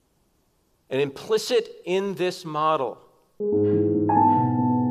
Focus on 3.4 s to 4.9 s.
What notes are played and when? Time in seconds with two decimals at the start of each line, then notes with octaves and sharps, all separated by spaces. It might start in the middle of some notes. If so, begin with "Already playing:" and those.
Already playing: G#3
3.52 G#2
3.73 E3
3.94 G#2
4.09 G#5
4.15 B3 A5
4.36 B2
4.58 B3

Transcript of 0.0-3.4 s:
And implicit in this model